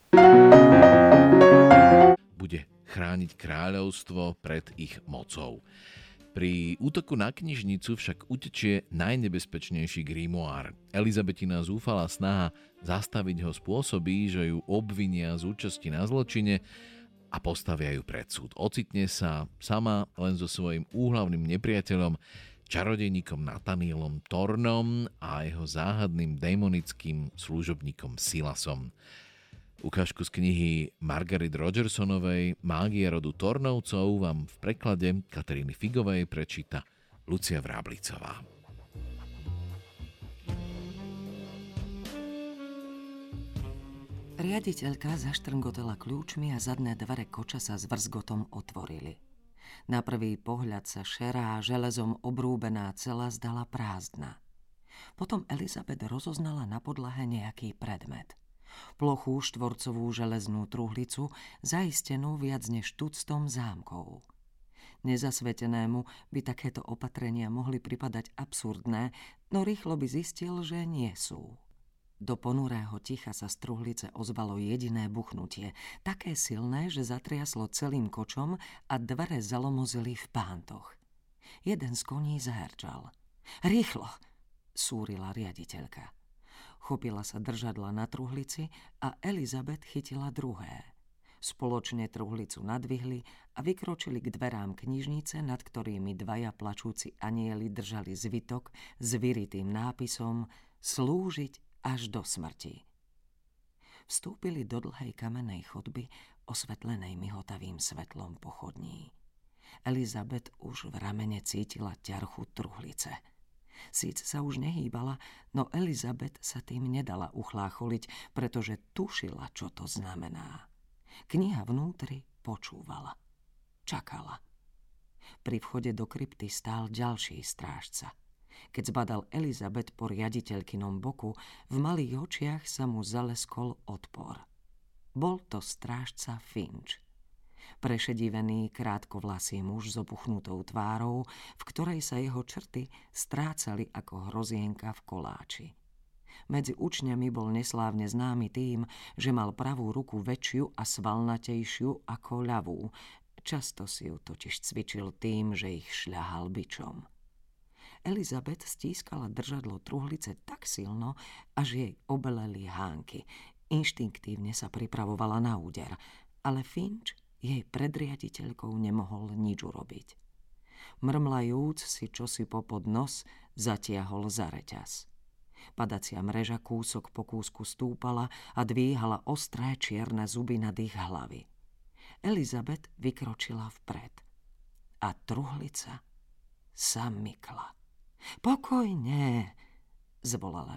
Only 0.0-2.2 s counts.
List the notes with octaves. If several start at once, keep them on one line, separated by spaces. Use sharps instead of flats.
F#3 F5
F#4 F#5
B2
C#3 D#5
F2
D#5
F2
C#3 D#5
F#3
C#5
C#3
F2 F4 F5
F3
F#4 F#5